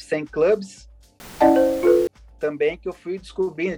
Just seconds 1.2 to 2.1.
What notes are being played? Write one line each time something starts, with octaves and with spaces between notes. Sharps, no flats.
C#4 E4 D5 D#5 F#5 A5
C5
F4 A4 B4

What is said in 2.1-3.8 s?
também que eu fui descobrindo,